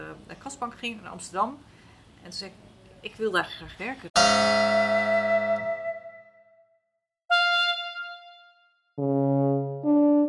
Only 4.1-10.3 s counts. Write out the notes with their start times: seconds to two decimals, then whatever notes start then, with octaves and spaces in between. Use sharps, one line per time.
4.16 G#2 C#4 E5 F5
7.30 F5
8.99 C#3
9.84 D4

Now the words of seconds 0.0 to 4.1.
naar Kasbank ging, naar Amsterdam. En toen zei ik, ik wil daar graag werken.